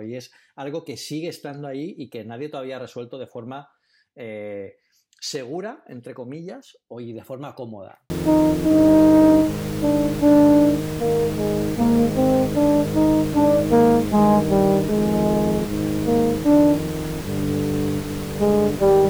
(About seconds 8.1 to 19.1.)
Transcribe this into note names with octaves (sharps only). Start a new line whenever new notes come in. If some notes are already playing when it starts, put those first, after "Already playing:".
Already playing: F2 D#3
D#4
G2 D3 D#4
G#2 D#3
D4
G#2 D#3 D4
G#2 D#3 A#3
G#3
G#2 D#3 A#3
C4
G#2 D#3 D4
D#4
G#2 D#3 D4
A#3
G2 D#3 G#3
G3
F2 D#3 G#3
G#2 D#3
A#3
F2 D#3 D4
G2 D3
G2 D3
G#3
G#2 D#3 G3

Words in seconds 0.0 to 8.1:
y es algo que sigue estando ahí y que nadie todavía ha resuelto de forma segura, entre comillas, o y de forma cómoda.